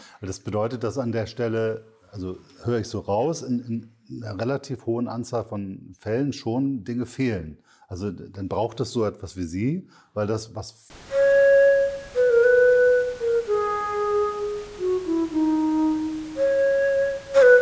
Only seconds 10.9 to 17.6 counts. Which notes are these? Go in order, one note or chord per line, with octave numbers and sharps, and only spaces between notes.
C#5
B4
A#4
B4
A#4
G#4
F#4
E4
D#4
C#5
C#5
B4